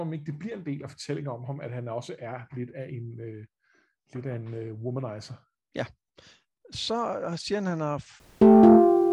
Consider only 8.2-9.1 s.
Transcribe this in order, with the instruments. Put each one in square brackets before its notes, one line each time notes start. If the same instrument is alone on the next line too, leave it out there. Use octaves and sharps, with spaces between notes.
[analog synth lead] A3 [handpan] G4
[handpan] F4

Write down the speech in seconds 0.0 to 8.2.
mig, om ikke det bliver en del af fortællingen om ham, at han også er lidt af en, øh, lidt af en øh, womanizer. Ja, så siger han, at han har